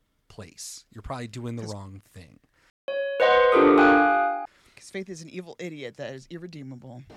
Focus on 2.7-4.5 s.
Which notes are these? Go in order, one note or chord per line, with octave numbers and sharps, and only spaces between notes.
C#5
B4 C5 D#5 F#5 C6
D4 F4 G4 A4 A#4 D#6
F5 G5 G#5 D#6 F#6